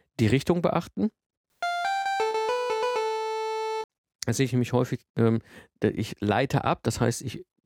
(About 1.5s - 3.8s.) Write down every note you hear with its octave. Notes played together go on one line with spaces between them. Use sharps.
F5
G5
G5
A4
A4
B4
A4
B4
A4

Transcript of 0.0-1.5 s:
die Richtung beachten.